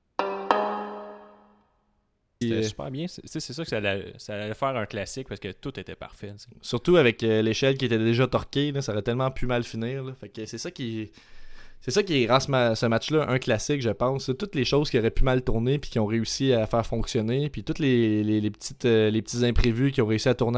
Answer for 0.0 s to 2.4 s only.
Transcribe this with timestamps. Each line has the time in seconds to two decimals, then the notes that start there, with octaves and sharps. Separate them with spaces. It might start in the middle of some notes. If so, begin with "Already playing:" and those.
0.19 G3
0.51 G#3